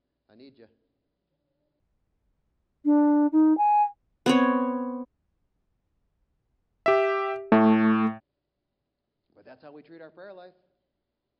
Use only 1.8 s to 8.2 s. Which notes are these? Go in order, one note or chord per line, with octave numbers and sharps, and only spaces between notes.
D4
D#4
G#5
B3 C4 C#5
G4 E5
A2 A3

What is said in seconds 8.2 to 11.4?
But that's how we treat our prayer life.